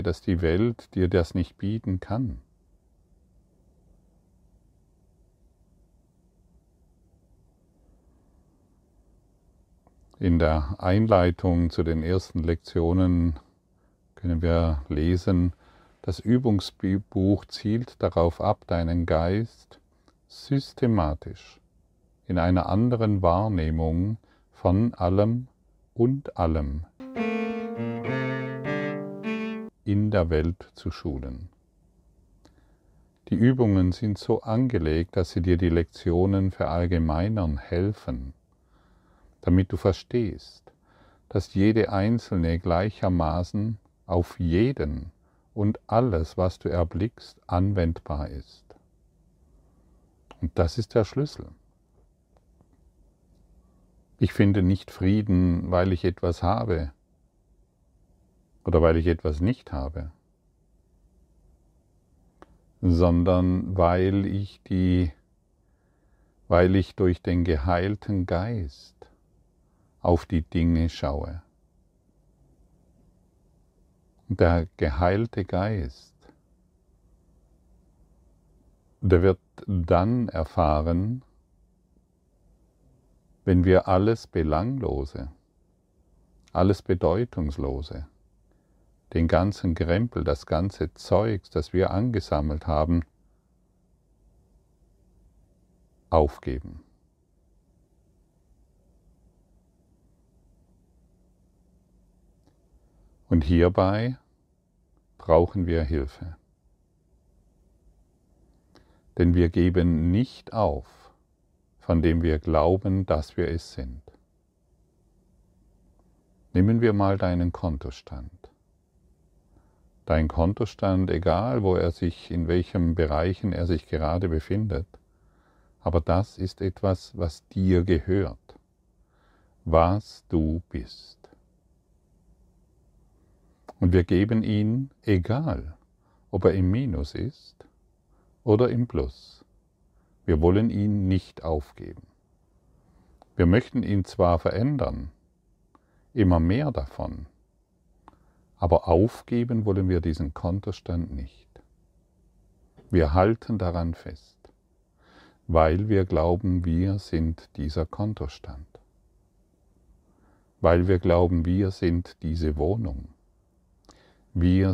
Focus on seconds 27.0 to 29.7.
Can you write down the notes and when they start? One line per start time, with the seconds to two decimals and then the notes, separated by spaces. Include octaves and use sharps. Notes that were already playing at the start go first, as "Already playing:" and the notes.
Already playing: C4
27.16 A3 A#3
27.76 A#2
28.05 C3 A3
28.64 D3 G3
29.24 A3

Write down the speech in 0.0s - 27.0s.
dass die Welt dir das nicht bieten kann. In der Einleitung zu den ersten Lektionen können wir lesen, das Übungsbuch zielt darauf ab, deinen Geist systematisch in einer anderen Wahrnehmung von allem und allem